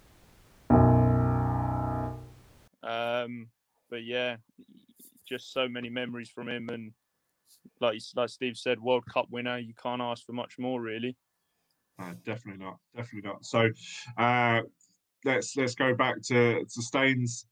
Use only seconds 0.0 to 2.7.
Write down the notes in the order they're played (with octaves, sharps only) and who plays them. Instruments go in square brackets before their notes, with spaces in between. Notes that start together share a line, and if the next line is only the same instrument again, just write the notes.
[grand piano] B1 F#2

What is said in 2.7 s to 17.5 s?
Um, but yeah, just so many memories from him, and like like Steve said, World Cup winner. You can't ask for much more, really. Uh, definitely not. Definitely not. So uh, let's let's go back to to Staines.